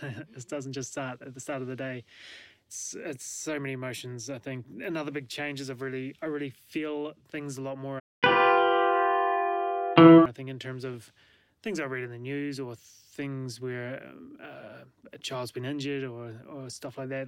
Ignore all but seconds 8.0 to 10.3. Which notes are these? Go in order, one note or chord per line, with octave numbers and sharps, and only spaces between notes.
F4 G4 B4
E3